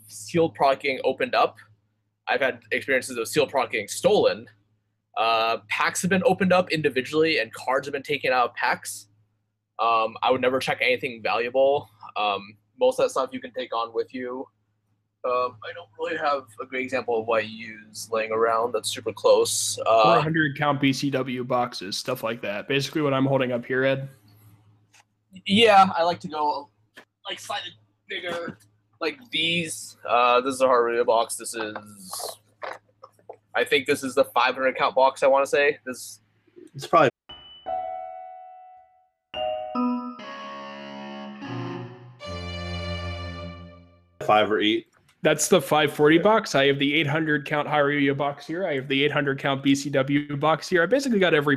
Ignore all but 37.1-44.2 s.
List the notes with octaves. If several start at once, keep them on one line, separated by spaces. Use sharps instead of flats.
F#7
E5 F#5
D#5 F#5 F7
B3 D#6 E6
G#3 C#5
B2 F3 C#4
F2 D5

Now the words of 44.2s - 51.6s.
five or eight. That's the 540 box. I have the 800 count Haruya box here. I have the 800 count BCW box here. I basically got every